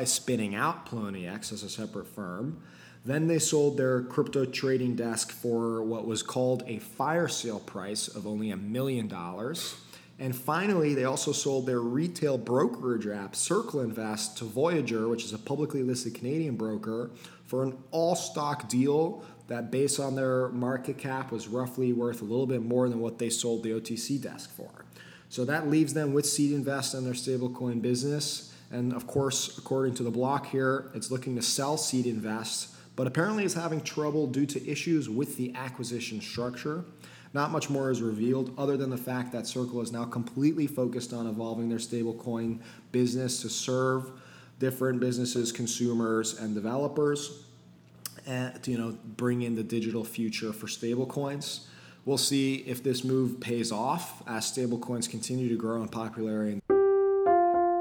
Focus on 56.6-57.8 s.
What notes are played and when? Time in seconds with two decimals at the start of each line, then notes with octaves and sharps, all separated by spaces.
56.70 G4
57.26 F4
57.54 F4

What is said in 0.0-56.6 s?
spinning out Poloniex as a separate firm then they sold their crypto trading desk for what was called a fire sale price of only a million dollars. And finally, they also sold their retail brokerage app, Circle Invest, to Voyager, which is a publicly listed Canadian broker, for an all stock deal that, based on their market cap, was roughly worth a little bit more than what they sold the OTC desk for. So that leaves them with Seed Invest and their stablecoin business. And of course, according to the block here, it's looking to sell Seed Invest, but apparently is having trouble due to issues with the acquisition structure. Not much more is revealed other than the fact that Circle is now completely focused on evolving their stablecoin business to serve different businesses, consumers, and developers, eh, and you know bring in the digital future for stablecoins. We'll see if this move pays off as stablecoins continue to grow in popularity and